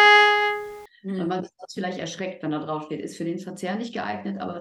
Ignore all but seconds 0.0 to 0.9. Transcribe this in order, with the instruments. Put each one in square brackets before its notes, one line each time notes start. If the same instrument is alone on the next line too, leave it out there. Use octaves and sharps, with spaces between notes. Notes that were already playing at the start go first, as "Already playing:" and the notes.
Already playing: [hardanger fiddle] G#4